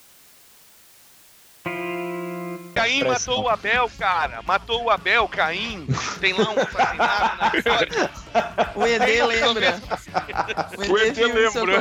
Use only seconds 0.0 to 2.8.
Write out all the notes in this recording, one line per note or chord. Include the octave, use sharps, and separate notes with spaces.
F3 E4 F4